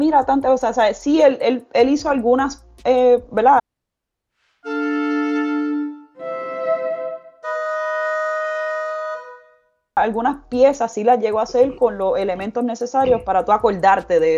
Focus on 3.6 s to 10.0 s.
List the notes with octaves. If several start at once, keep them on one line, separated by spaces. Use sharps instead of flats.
D4 A4 F5
C5 E5
B4 D#5